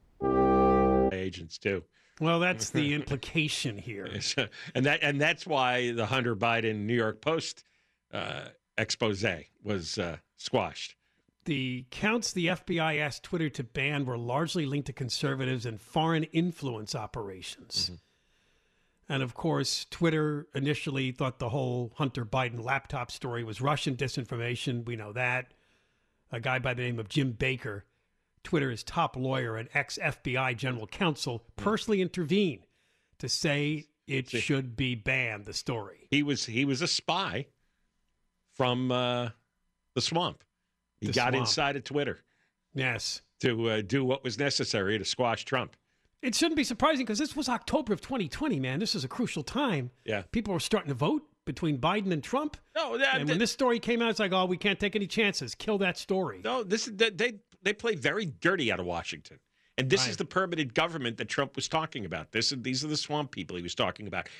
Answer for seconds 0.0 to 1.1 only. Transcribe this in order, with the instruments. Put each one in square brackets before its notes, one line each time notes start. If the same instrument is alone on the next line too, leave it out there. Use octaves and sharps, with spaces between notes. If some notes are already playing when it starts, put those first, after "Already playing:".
[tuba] C2 [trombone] G4